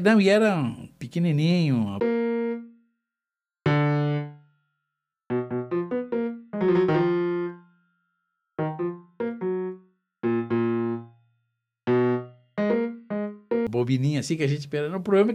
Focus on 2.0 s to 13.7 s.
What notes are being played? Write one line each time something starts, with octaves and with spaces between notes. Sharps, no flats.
A#3
D3
B2
B2
F3
B3
A#3
G#3
F#3
F3
F#3
D#3
F3
D#3
F3
A#3
F#3
A#2
A#2
B2
G#3
A#3
G#3
A#3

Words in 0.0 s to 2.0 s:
não, e era um pequenininho, uma